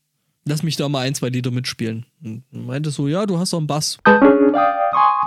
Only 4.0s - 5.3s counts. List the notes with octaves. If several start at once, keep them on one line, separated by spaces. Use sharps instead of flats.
G#3 B4 A5 D#6 G6
C#4 D4 G#4
D5 F5 G5 D#6
G#5 C6 C#6 D#6